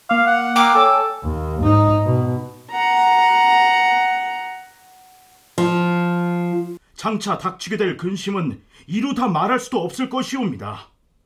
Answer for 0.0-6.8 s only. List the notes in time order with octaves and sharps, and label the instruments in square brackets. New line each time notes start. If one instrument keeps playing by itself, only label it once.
[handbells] A#3 D6 [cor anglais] F5
[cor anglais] F#5
[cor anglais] A#3 [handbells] G5 E6 [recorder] D6
[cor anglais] A4 [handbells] C#5 G#5
[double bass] D#2
G#2 D#4
B2
[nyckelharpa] F#5 A#5
[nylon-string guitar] F3